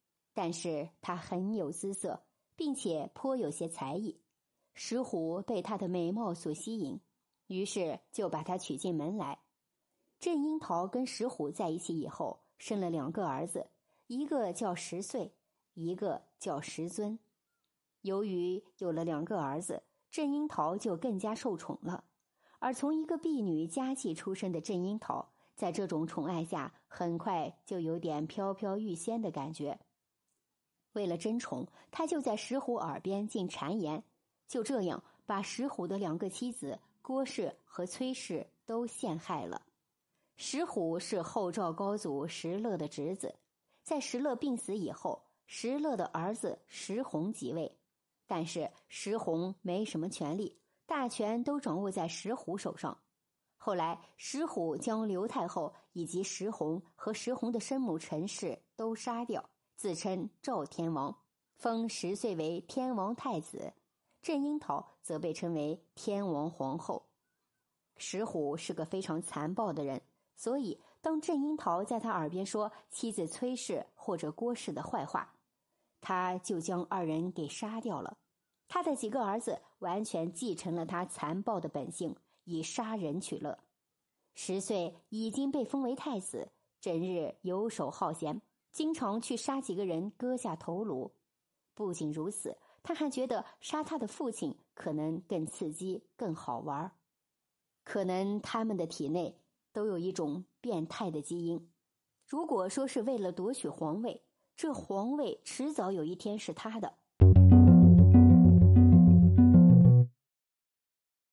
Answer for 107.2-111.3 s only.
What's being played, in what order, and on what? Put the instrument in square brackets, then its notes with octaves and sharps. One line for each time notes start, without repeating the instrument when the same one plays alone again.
[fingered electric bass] F#2
F#2
B3
F3
F#2
F#2
B3
F3
F#2
F#2
B3
F3
F#2
F#2
B3
F3
B2
B2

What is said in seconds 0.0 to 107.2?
但是他很有姿色，并且颇有些才艺。石虎被她的美貌所吸引，于是就把她娶进门来。镇樱桃跟石虎在一起以后，生了两个儿子。一个叫十岁，一个叫十尊。由于有了两个儿子，郑樱桃就更加受宠了。而从一个婢女家妓出身的郑樱桃，在这种宠爱下，很快就有点飘飘欲仙的感觉。为了争宠，他就在石虎耳边进谗言，就这样把石虎的两个妻子郭氏和崔氏都陷害了。石虎是后赵高祖石勒的侄子。在石勒病死以后，石勒的儿子石弘即位，但是石弘没什么权利，大权都掌握在石虎手上。后来，石虎将刘太后以及石弘和石弘的生母陈氏都杀掉，自称赵天王，封十岁为天王太子，镇樱桃则被称为天王皇后。石虎是个非常残暴的人。所以，当郑樱桃在他耳边说妻子崔氏或者郭氏的坏话，他就将二人给杀掉了。他的几个儿子完全继承了他残暴的本性，以杀人取乐。十岁已经被封为太子，整日游手好闲，经常去杀几个人，割下头颅。不仅如此，他还觉得杀他的父亲可能更刺激、更好玩可能他们的体内。都有一种变态的基因。如果说是为了夺取皇位，这皇位迟早有一天是他的。